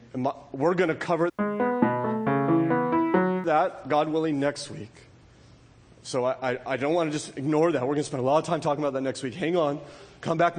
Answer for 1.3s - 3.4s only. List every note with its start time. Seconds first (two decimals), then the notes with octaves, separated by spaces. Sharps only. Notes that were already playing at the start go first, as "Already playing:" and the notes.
1.39 G#3
1.60 B3
1.82 B2
2.04 A3
2.27 C#3
2.48 E3
2.70 B3
2.92 E4
3.14 F#3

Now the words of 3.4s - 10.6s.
that, God willing, next week. So I, I, I don't want to just ignore that. We're going to spend a lot of time talking about that next week. Hang on. Come back